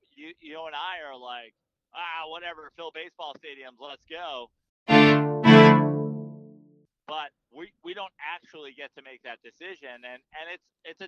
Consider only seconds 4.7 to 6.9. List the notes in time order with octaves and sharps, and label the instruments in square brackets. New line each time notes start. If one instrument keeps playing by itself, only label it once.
[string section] D3 A3 D4 F4
D3 F3 A3 E4